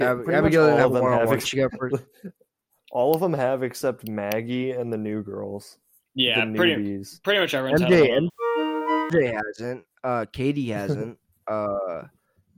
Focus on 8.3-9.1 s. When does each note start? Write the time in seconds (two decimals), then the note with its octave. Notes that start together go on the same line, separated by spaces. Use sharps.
8.38 A#4 D6
8.54 D#4 A#5
8.70 A#4
8.86 D#4 B5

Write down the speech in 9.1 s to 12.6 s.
MJ hasn't. Uh Katie hasn't. uh